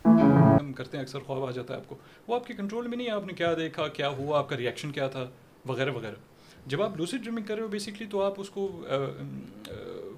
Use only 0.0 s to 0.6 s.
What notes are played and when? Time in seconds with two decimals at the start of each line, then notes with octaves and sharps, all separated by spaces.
0.05 E3 A3
0.21 C#3
0.36 A2 E3